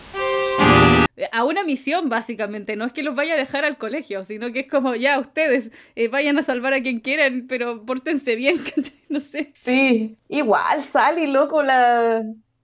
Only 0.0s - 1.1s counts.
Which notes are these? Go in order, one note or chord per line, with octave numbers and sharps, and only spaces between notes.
G4 C5
E2 A#2 D4 G4 G#4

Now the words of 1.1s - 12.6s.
a una misión básicamente, no es que los vaya a dejar al colegio, sino que es como ya ustedes vayan a salvar a quien quieran, pero pórtense bien, no sé. Sí, igual Sally, loco, la...